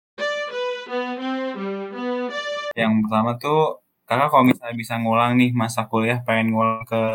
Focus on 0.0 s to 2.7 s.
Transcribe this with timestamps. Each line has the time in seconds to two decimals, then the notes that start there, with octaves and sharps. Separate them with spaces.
0.18 D5
0.51 B4
0.89 B3
1.20 C4
1.57 G3
1.93 B3
2.30 D5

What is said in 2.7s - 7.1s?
Yang pertama tuh kakak kalau misalnya bisa ngulang nih masa kuliah pengen ngulang ke